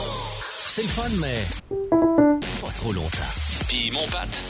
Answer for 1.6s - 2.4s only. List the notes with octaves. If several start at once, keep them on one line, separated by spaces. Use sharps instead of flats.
G4
E4
E4
D4